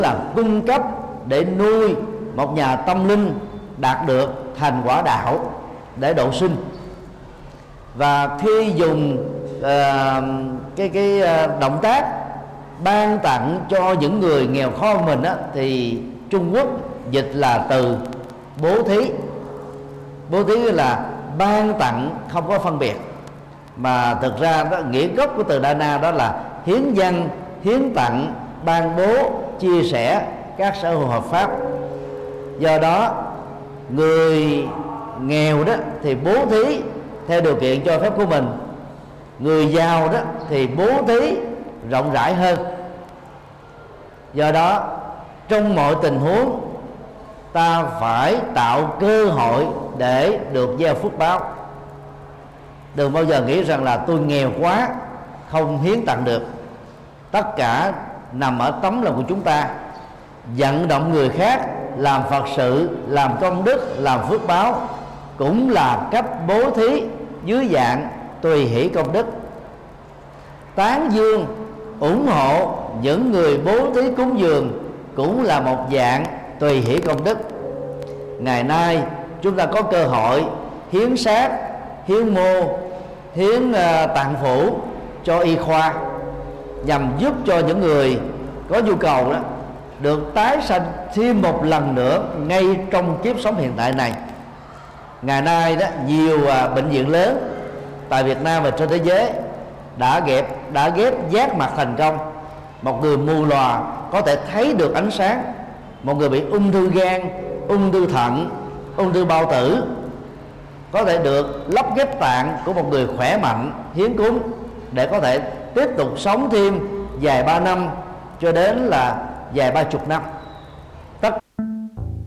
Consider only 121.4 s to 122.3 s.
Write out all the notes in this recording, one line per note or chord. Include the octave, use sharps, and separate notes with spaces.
A3
A1 E2